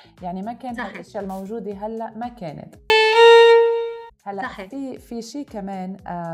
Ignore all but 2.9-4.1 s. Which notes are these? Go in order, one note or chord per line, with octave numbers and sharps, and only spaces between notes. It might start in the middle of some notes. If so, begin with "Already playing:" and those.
Already playing: A4
A#4